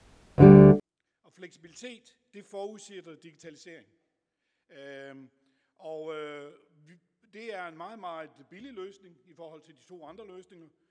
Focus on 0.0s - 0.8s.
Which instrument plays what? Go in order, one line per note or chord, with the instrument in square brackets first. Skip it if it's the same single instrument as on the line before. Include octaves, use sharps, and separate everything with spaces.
[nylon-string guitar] D2 D3 G3